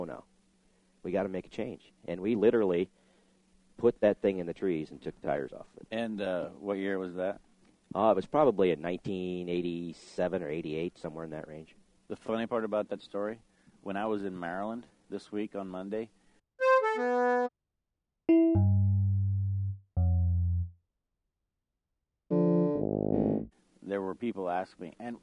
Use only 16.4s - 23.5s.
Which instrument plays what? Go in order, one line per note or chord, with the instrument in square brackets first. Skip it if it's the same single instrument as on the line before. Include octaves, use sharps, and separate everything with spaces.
[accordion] C5
A4
B3
[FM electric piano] E4
G2
F2
[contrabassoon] D3 [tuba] F3
[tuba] G#1
[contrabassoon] A1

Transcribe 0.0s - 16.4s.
now? We got to make a change. And we literally put that thing in the trees and took the tires off it. And uh, what year was that? Uh, it was probably in 1987 or 88, somewhere in that range. The funny part about that story, when I was in Maryland this week on Monday,